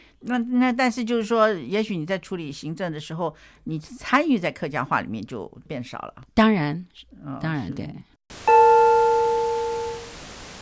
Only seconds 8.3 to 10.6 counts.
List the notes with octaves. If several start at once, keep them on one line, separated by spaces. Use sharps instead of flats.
A#4 A5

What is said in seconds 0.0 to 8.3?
那那但是就是说，也许你在处理行政的时候，你参与在客家话里面就变少了。当然，当然对。